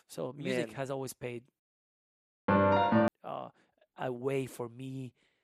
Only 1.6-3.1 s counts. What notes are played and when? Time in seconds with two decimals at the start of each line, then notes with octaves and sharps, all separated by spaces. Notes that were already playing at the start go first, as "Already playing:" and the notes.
2.48 G2 D4
2.72 F5 A#5
2.92 A2 D5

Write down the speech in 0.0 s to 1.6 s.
So music Man. has always paid